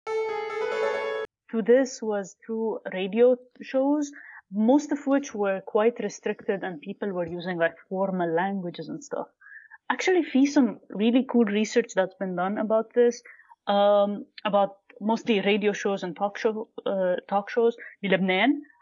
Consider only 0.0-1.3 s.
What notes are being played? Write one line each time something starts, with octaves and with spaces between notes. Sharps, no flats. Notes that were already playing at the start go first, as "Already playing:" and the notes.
A4
G#4
A4
G#4 B4
A4 C#5
A4 C#5
A4 C#5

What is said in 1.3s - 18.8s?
to this was through radio shows, most of which were quite restricted and people were using like formal languages and stuff. Actually, see some really cool research that's been done about this, um, about mostly radio shows and talk show uh, talk shows in Lebanon